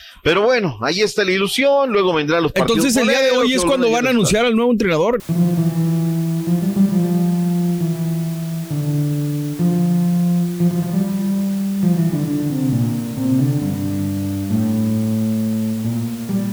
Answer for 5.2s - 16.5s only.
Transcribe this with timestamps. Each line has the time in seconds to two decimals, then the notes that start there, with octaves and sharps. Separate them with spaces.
5.29 E3
5.35 F3
5.57 E3
6.47 F3
6.62 G3
6.76 G3
6.92 F3
7.81 E3
8.70 D3
9.59 F3
10.60 F3
10.71 F3
10.82 F3
10.93 G3
11.83 F3
11.97 E3
12.13 D3
12.27 D3
12.50 C3
12.72 A#2
13.17 C3
13.39 D3
13.61 G2
14.51 A2
15.84 A#2
16.29 G3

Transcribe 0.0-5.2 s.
Pero bueno, ahí está la ilusión, luego vendrán los partidos. Entonces el día de hoy es cuando van a anunciar al nuevo entrenador.